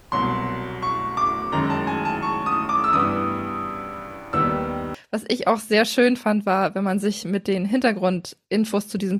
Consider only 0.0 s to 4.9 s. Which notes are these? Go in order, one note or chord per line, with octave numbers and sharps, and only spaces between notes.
C2 B2 F#3 C6
C#6
D6
F#2 D#3 G#3 A#5
A5
G#5
A5
C#6
D#6
D6
E6
G2 E3 G3 B3 D#6
D#2 D#3 G3 B3 E6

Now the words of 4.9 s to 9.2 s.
Was ich auch sehr schön fand, war, wenn man sich mit den Hintergrundinfos zu diesem